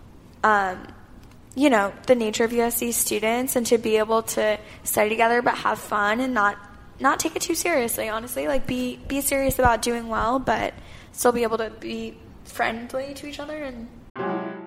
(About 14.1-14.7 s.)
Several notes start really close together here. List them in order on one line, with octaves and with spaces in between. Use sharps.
C3 F#3 G#3 F3 E4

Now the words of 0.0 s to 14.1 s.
um, you know, the nature of USC students and to be able to study together but have fun and not not take it too seriously, honestly. Like be be serious about doing well but still be able to be friendly to each other and